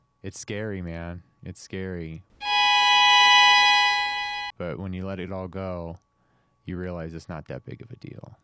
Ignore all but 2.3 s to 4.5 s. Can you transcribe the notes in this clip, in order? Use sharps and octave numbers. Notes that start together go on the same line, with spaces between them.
G#5 B5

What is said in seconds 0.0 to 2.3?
it's scary, man. It's scary.